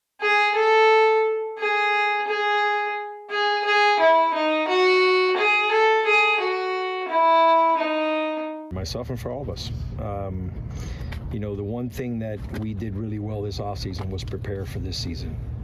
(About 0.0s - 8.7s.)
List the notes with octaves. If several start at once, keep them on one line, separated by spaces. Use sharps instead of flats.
G#4
A4
G#4
G#4
G#4
G#4
E4
D#4
F#4
G#4
A4
G#4
F#4
E4
D#4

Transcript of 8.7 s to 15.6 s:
myself and for all of us. Um, you know, the one thing that we did really well this offseason was prepare for this season.